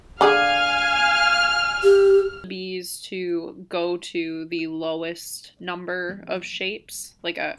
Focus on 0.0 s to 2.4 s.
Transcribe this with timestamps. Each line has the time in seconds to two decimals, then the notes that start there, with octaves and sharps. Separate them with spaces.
0.21 D3 G#4 F5 G#5 F6
1.83 G4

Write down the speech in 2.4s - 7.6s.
bees to go to the lowest number of shapes. Like a